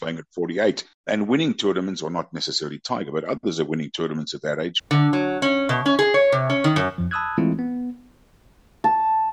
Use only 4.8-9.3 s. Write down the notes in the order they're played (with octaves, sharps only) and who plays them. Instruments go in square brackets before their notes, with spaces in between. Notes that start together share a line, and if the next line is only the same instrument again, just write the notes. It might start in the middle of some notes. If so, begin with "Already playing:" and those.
[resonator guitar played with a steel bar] D3
F#3
C#4
B2
C#4
G#4
C#5
C3
C#4
D#3
F#2
[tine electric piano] F2 F3
A5 B5 D#6 E6 F#6 G#6
E3 G#3 A3 C4 E4 F4
B3
[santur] A5